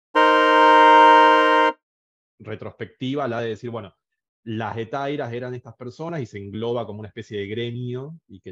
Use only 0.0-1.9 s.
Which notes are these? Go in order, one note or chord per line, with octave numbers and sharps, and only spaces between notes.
D#4 A#4 C5 A#5 C6